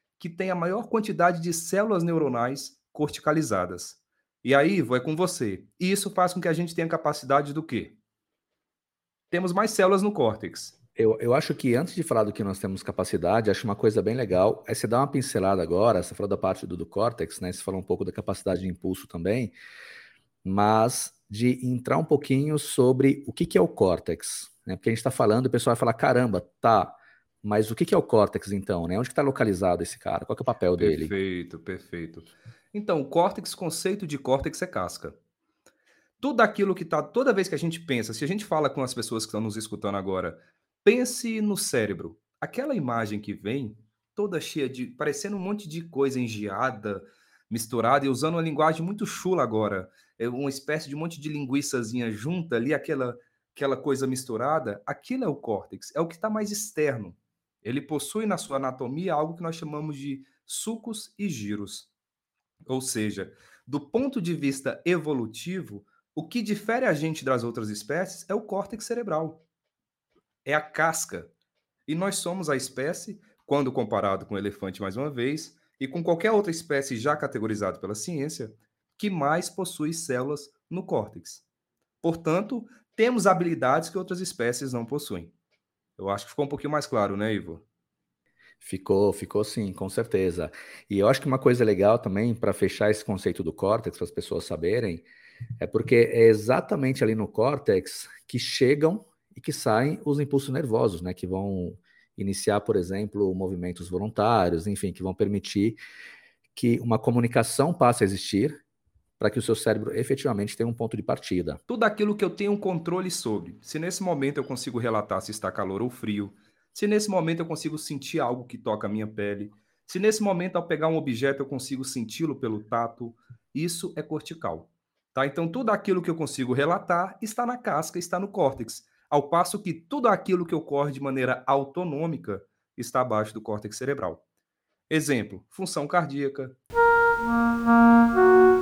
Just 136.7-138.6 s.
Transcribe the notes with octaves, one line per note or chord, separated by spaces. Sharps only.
A#4
A#3
A#3
F#4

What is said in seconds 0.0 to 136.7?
que tem a maior quantidade de células neuronais corticalizadas. E aí, vou é com você. E isso faz com que a gente tenha capacidade do quê? Temos mais células no córtex. Eu, eu acho que antes de falar do que nós temos capacidade, acho uma coisa bem legal. É você dar uma pincelada agora, você falou da parte do, do córtex, né? Você falou um pouco da capacidade de impulso também, mas de entrar um pouquinho sobre o que, que é o córtex. Né? Porque a gente está falando, o pessoal vai falar, caramba, tá, mas o que, é o córtex então? Né? Onde está localizado esse cara? Qual é o papel dele? Perfeito, perfeito. Então, o córtex, conceito de córtex é casca tudo aquilo que está, toda vez que a gente pensa, se a gente fala com as pessoas que estão nos escutando agora, Pense no cérebro. Aquela imagem que vem, toda cheia de. parecendo um monte de coisa engiada, misturada, e usando uma linguagem muito chula agora. É uma espécie de um monte de linguiçazinha junta ali, aquela, aquela coisa misturada. Aquilo é o córtex, é o que está mais externo. Ele possui na sua anatomia algo que nós chamamos de sucos e giros. Ou seja, do ponto de vista evolutivo, o que difere a gente das outras espécies é o córtex cerebral é a casca. E nós somos a espécie, quando comparado com o elefante mais uma vez, e com qualquer outra espécie já categorizada pela ciência, que mais possui células no córtex. Portanto, temos habilidades que outras espécies não possuem. Eu acho que ficou um pouquinho mais claro, né, Ivo? Ficou, ficou sim, com certeza. E eu acho que uma coisa legal também, para fechar esse conceito do córtex, para as pessoas saberem, é porque é exatamente ali no córtex que chegam e que saem os impulsos nervosos, né, que vão iniciar, por exemplo, movimentos voluntários, enfim, que vão permitir que uma comunicação passe a existir para que o seu cérebro efetivamente tenha um ponto de partida. Tudo aquilo que eu tenho controle sobre. Se nesse momento eu consigo relatar se está calor ou frio, se nesse momento eu consigo sentir algo que toca a minha pele, se nesse momento ao pegar um objeto eu consigo senti-lo pelo tato, isso é cortical. Tá? Então tudo aquilo que eu consigo relatar está na casca, está no córtex ao passo que tudo aquilo que ocorre de maneira autonômica está abaixo do córtex cerebral. Exemplo: função cardíaca,